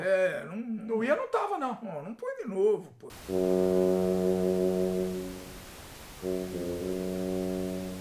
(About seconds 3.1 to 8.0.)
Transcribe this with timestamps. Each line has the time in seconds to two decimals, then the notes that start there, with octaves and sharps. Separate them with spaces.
3.30 F#2
6.23 F#2
6.53 F2
6.82 F#2